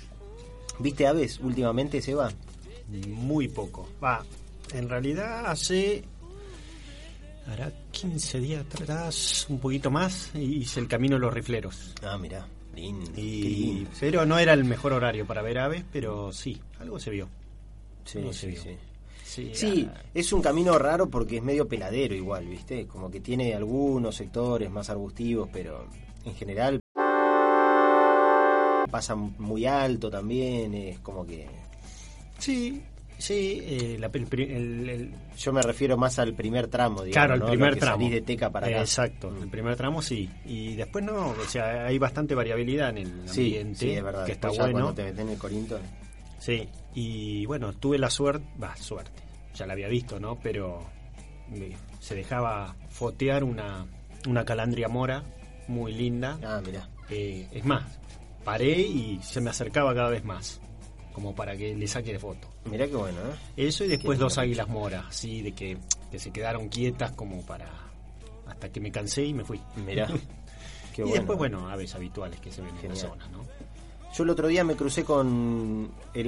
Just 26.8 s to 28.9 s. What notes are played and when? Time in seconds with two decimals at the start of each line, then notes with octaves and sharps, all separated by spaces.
26.97 D4 F#4 G4 A4 C5